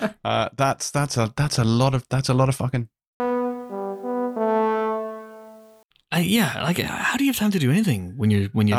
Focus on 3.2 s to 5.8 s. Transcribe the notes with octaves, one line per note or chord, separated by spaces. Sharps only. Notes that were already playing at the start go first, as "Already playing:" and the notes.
Already playing: B3
G3
B3
A3